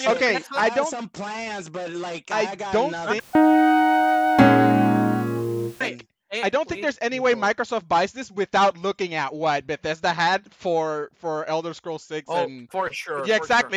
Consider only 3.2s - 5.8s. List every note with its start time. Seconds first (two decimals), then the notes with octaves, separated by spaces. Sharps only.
3.35 D#4 F#5
4.39 A#2 G#3 C#4